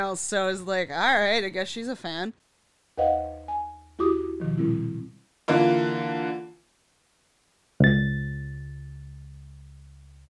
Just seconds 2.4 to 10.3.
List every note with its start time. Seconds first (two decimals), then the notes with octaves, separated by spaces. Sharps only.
2.98 D#2 B4 C5 D#5 F5 F#5
3.48 G#5
3.98 D#2 E4 F#4 G4 D6 D#6
4.19 E4
4.40 B2 D#3 F3
4.58 A#2 G3 C4 E4
5.48 D3 E3 A#3 F4
7.80 C#2 A6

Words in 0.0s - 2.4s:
else. So it's like, all right, I guess she's a fan.